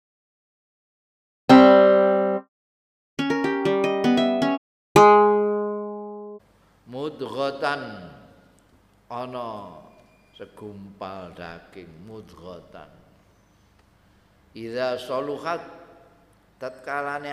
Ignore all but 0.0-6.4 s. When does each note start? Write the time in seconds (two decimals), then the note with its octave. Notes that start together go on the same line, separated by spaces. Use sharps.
1.49 G3 C4
3.19 C#4
3.30 A#4
3.44 G4
3.65 G3
3.84 D#5
4.04 B3
4.17 E5
4.42 C#4
4.96 G#3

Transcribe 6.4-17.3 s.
Mudghatan ana segumpal daging mudghatan. Idza saluhat tatkalane